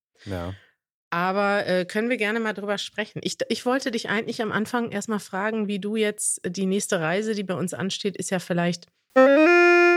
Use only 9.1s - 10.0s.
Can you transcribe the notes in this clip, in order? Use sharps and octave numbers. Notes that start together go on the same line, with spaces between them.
C4
C#4
D#4
F4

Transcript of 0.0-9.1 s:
Ja. Aber äh, können wir gerne mal drüber sprechen. Ich, ich wollte dich eigentlich am Anfang erstmal fragen, wie du jetzt die nächste Reise, die bei uns ansteht, ist ja vielleicht